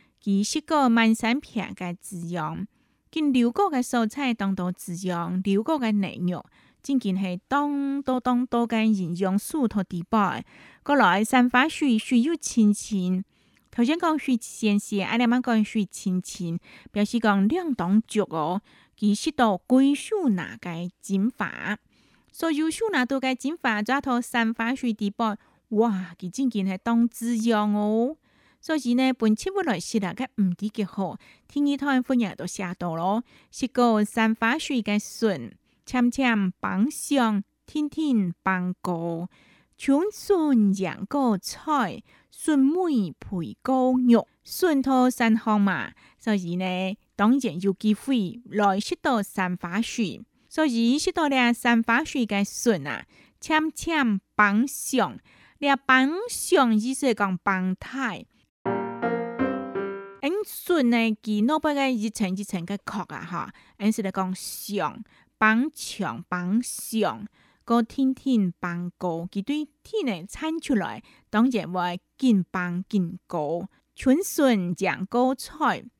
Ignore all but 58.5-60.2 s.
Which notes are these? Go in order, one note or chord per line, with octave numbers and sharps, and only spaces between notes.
A#2 G3
F3 A#3
G2 C4
G3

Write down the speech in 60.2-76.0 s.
笋呢，其萝不嘅一层一层嘅壳啊，吓，因是嚟讲上绑长绑上，个天天绑高，佢对天呢产出来，当然会见绑见高，春笋长高菜，